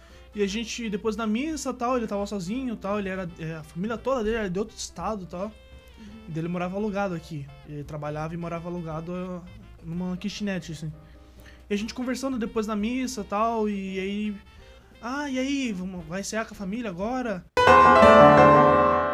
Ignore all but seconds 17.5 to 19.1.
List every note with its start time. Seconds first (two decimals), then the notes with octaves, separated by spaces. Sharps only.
17.57 B4
17.67 E2 C5
17.85 E2
17.95 E5
18.02 A3 D5
18.20 D3
18.37 E2 C5
18.55 E2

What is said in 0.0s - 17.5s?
E a gente, depois da missa tal, ele tava sozinho tal, ele era... é, a família toda dele era de outro estado tal. E daí ele morava alugado aqui. Ele trabalhava e morava alugado é, numa kitnet, assim. E a gente conversando depois da missa e tal, e aí. Ah, e aí, vamos, vai cear com a família agora?